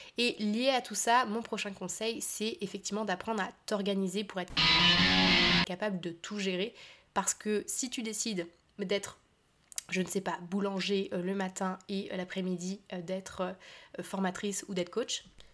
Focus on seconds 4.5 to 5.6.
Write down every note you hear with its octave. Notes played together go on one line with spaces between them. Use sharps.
D#3 E4
F3
F#2
A#2 F3
F2